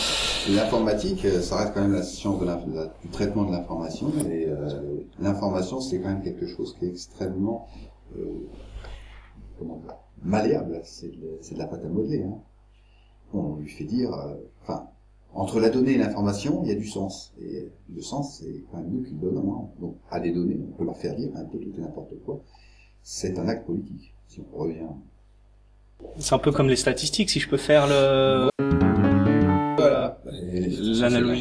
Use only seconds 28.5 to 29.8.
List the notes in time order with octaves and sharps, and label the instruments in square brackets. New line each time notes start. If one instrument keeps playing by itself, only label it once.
[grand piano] C#3
[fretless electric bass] E2
[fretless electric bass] F#2 [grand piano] A2
[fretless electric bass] G2
[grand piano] C#4
[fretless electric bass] G2
[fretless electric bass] A2 [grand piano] D3
[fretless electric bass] F#2
[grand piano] A4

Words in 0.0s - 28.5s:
L'informatique, euh, ça reste quand même la science de du traitement de l'information, et euh, l'information, c'est quand même quelque chose qui est extrêmement euh, comment dire, malléable. C'est de, c'est de la pâte à modeler. Hein. On lui fait dire, euh, enfin, entre la donnée et l'information, il y a du sens. Et le sens, c'est quand même nous qui le donnons. Hein. Donc, à des données, on peut leur faire dire un peu tout et n'importe quoi. C'est un acte politique, si on revient. C'est un peu comme les statistiques, si je peux faire le...